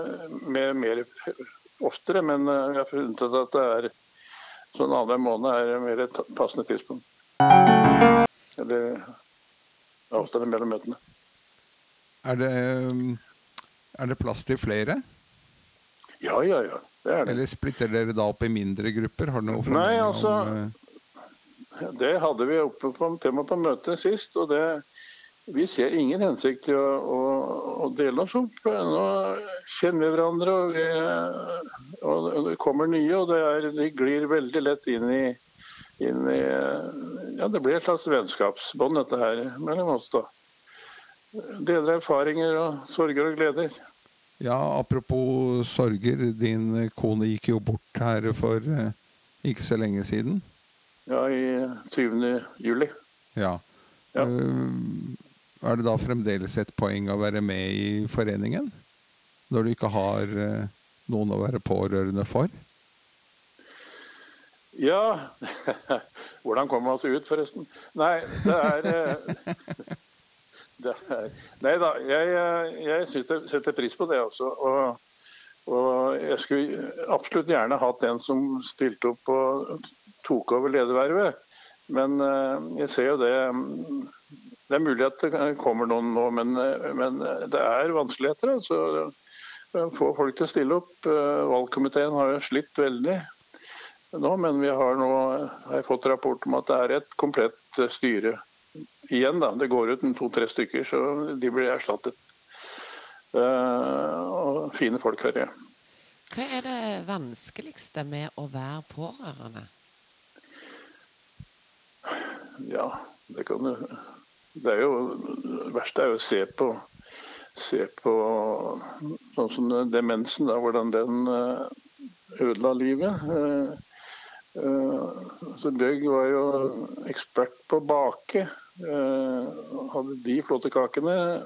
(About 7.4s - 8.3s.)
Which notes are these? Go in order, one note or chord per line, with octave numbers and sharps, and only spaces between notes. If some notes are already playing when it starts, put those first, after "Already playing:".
Already playing: C#3 F#5
F#3 G5
A3 F#5
C#2
A#3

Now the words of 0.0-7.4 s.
med mer oftere, men vi har funnet ut at det er sånn annenhver måned er mer et passende tidspunkt.